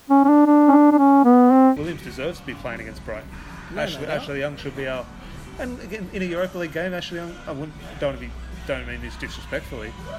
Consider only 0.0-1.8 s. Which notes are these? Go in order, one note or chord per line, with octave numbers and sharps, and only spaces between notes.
C#4
C#4
D4
D4
C#4
D4
D4
C#4
B3
C4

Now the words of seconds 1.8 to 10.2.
Williams deserves to be playing against Brighton. No, Ashley, no doubt. Ashley Young should be our. And again, in a Europa League game, Young, I wouldn't, don't want to be, don't mean this disrespectfully.